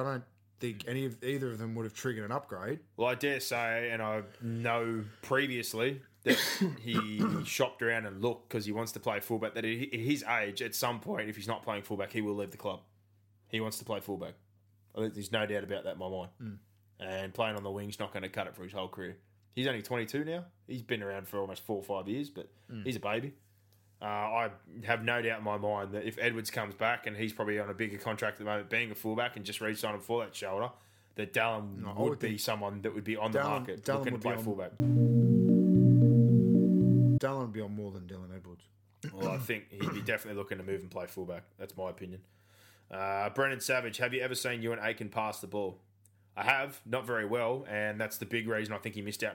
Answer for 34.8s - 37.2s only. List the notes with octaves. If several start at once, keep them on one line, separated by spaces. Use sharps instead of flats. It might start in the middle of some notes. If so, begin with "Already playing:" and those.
Already playing: B2 D4
A#3
F#3
D4
B2
A#3
F#3
D4
B2